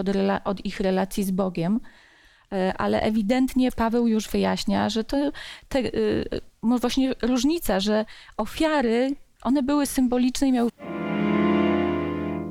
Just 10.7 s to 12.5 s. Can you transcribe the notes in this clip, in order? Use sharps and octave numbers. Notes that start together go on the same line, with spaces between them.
F2 E3 G#3 D4 F4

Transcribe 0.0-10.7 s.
od, od ich relacji z Bogiem. E, ale ewidentnie Paweł już wyjaśnia, że to te, no właśnie różnica, że ofiary, one były symboliczne i miały